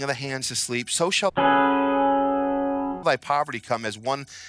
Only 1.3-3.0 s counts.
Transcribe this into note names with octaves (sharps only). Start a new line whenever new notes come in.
F#3 C#4 G#4 A4 B4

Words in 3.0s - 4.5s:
thy poverty come as one